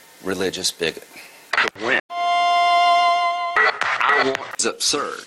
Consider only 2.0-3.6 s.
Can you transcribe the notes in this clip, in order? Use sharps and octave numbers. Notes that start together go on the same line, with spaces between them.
F5 C6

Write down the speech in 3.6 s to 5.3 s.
I want it's absurd.